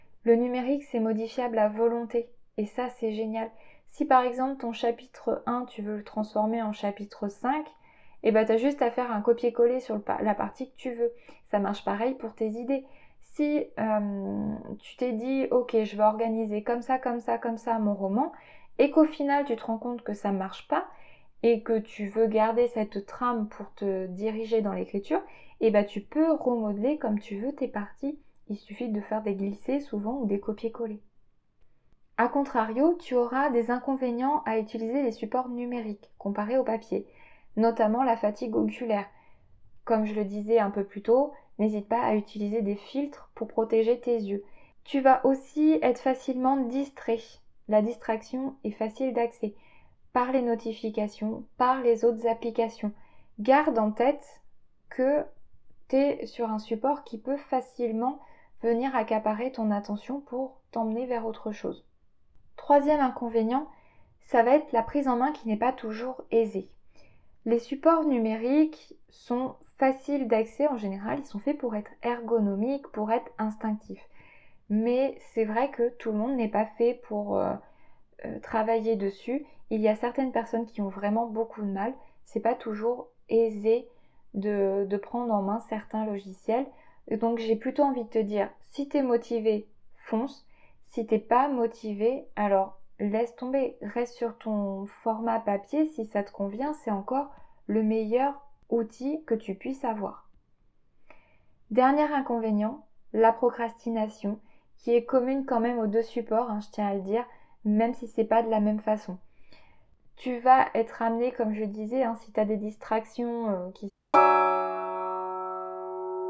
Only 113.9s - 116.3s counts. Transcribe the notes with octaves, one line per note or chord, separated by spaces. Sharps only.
F#3 E5 G#5 D6